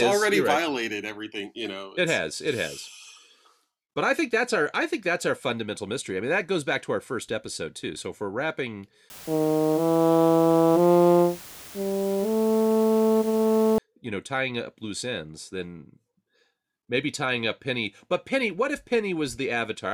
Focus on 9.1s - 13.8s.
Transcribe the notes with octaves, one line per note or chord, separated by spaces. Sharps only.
D#3
E3
F3
G3
A3
A3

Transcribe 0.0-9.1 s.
already right. violated everything. You know, It has. It has. But I think that's our I think that's our fundamental mystery. I mean, that goes back to our first episode too. So if we're wrapping,